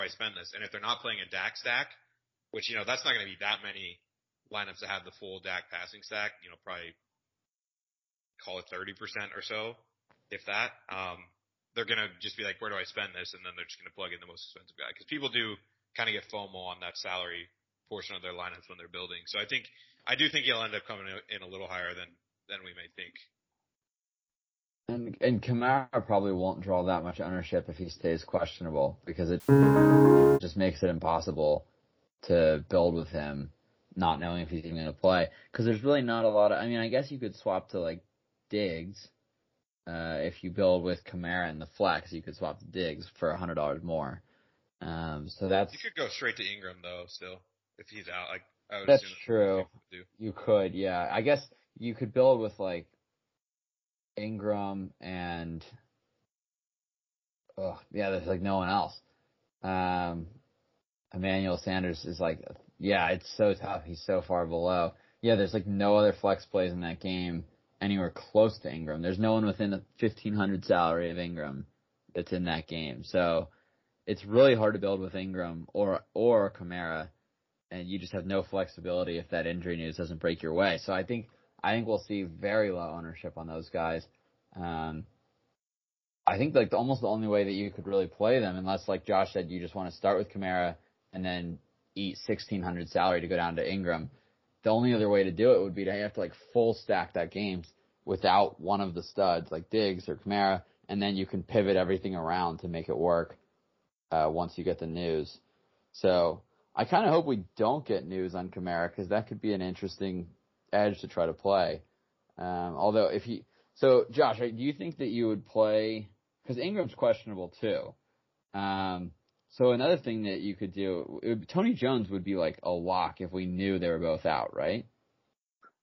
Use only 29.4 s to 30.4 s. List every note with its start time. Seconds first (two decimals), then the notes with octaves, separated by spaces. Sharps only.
29.48 C#3
29.63 G#3
29.76 D#4
29.90 C#3
30.05 F4
30.19 G#3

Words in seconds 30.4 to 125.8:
just makes it impossible to build with him, not knowing if he's even going to play. Because there's really not a lot of. I mean, I guess you could swap to like Diggs. Uh, if you build with Kamara and the flex, you could swap to Diggs for a hundred dollars more. Um, so that's You could go straight to Ingram though, still if he's out. Like I would That's assume true. what people would do. You could, yeah. I guess you could build with like Ingram and oh yeah, there's like no one else. Um Emmanuel Sanders is like yeah, it's so tough. He's so far below. Yeah, there's like no other flex plays in that game anywhere close to Ingram. There's no one within the fifteen hundred salary of Ingram that's in that game. So it's really hard to build with Ingram or or Kamara and you just have no flexibility if that injury news doesn't break your way. So I think I think we'll see very low ownership on those guys. Um, I think like the, almost the only way that you could really play them, unless like Josh said, you just want to start with Kamara and then eat sixteen hundred salary to go down to Ingram. The only other way to do it would be to have to like full stack that games without one of the studs like Diggs or Kamara, and then you can pivot everything around to make it work uh, once you get the news. So I kind of hope we don't get news on Kamara because that could be an interesting edge to try to play. Um, although if he, so Josh, do you think that you would play? Because Ingram's questionable too. Um, so another thing that you could do, it would, Tony Jones would be like a lock if we knew they were both out, right?